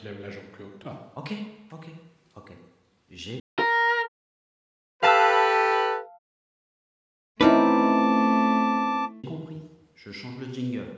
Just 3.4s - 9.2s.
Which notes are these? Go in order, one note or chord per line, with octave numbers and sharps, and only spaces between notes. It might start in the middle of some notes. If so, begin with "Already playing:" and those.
A#4
G4 A4 B4 F5 A5 E6
A3 C4 C#4 D#4 E4 B4 A5 D6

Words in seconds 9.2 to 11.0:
compris. Je change le jingle.